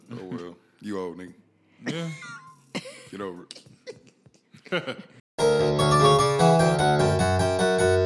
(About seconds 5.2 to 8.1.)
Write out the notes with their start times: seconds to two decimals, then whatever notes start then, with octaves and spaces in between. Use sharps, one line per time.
5.39 D2 A#4
5.59 D2
5.79 D2 C#5
5.91 D5
6.00 C#3 C#5
6.19 C#3 D5
6.39 E3 F#5
6.59 D2 G5
6.79 D2 F#5
6.99 F#2 G5
7.19 F#2 F#5
7.39 F#2 G5
7.59 F#2 F#5
7.79 F#2 F#5